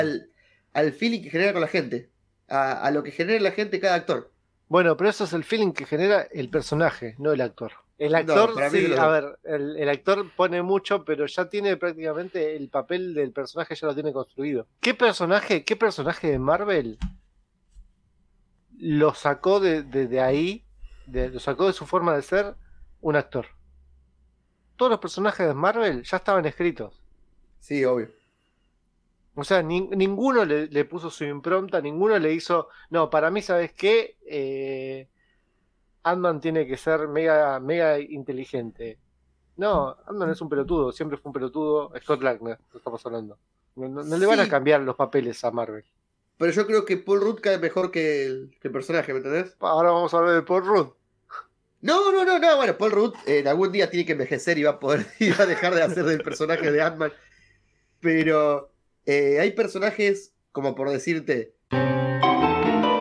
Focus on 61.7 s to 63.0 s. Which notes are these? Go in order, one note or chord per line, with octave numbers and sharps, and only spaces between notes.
C3 C4 C#4
C4 E4 G4 F#5 C6
E2 D#4 A4 A5
A3 D4 F4 F#4 A#4
D4 D#4 B4 D5 B5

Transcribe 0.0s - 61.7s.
al, al feeling que genera con la gente. A, a lo que genera la gente cada actor. Bueno, pero eso es el feeling que genera el personaje, no el actor. El actor, sí, lo a ver, el, el actor pone mucho, pero ya tiene prácticamente el papel del personaje, ya lo tiene construido. ¿Qué personaje, qué personaje de Marvel lo sacó de, de- de ahí, de- lo sacó de su forma de ser un actor? Todos los personajes de Marvel ya estaban escritos. Sí, obvio. O sea, nin- ninguno le, le puso su impronta, ninguno le hizo. No, para mí, ¿sabes qué? Eh, Ant-Man tiene que ser mega, mega inteligente. No, Ant-Man es un pelotudo, siempre fue un pelotudo. Scott Langner, estamos hablando. No, no- no le van a cambiar los papeles a Marvel. Pero yo creo que Paul Rudd cae mejor que el, que el personaje, ¿me entendés? Ahora vamos a hablar de Paul Rudd. No, no, no, no. Bueno, Paul Rudd eh, en algún día tiene que envejecer y va a poder y va a dejar de hacer del personaje de Ant-Man. Pero eh, hay personajes, como por decirte,